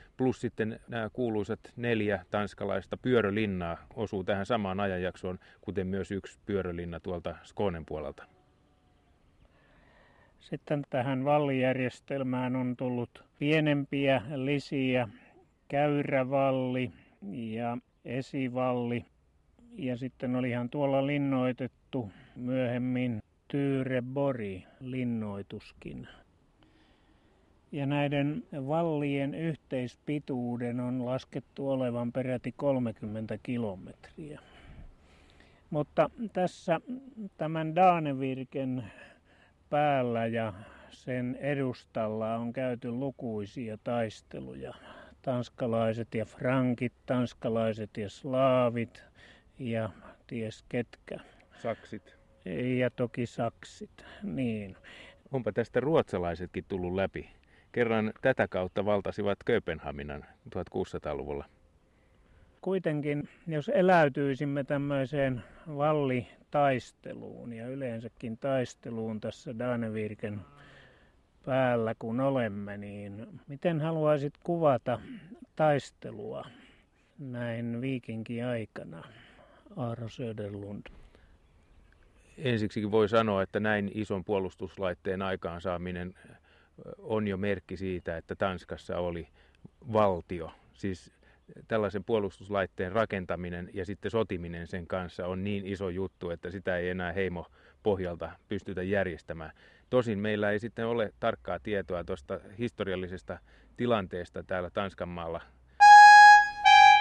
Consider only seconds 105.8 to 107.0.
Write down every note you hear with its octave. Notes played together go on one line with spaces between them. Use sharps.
G#5
G5 G#5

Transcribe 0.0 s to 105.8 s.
plus sitten nämä kuuluisat neljä tanskalaista pyörölinnaa osuu tähän samaan ajanjaksoon, kuten myös yksi pyörölinna tuolta Skånen puolelta. Sitten tähän vallijärjestelmään on tullut pienempiä lisiä, käyrävalli ja esivalli. Ja sitten oli ihan tuolla linnoitettu myöhemmin Tyyrebori linnoituskin. Ja näiden vallien yhteispituuden on laskettu olevan peräti 30 kilometriä. Mutta tässä tämän Daanevirken päällä ja sen edustalla on käyty lukuisia taisteluja. Tanskalaiset ja frankit, tanskalaiset ja slaavit ja ties ketkä. Saksit. Ja toki saksit, niin. Onpa tästä ruotsalaisetkin tullut läpi. Kerran tätä kautta valtasivat Kööpenhaminan 1600-luvulla. Kuitenkin, jos eläytyisimme tämmöiseen vallitaisteluun ja yleensäkin taisteluun tässä Danevirken päällä kun olemme, niin miten haluaisit kuvata taistelua näin viikinkin aikana, Aaro Söderlund? Ensiksikin voi sanoa, että näin ison puolustuslaitteen aikaansaaminen on jo merkki siitä, että Tanskassa oli valtio. Siis tällaisen puolustuslaitteen rakentaminen ja sitten sotiminen sen kanssa on niin iso juttu, että sitä ei enää heimo pohjalta pystytä järjestämään. Tosin meillä ei sitten ole tarkkaa tietoa tuosta historiallisesta tilanteesta täällä Tanskanmaalla,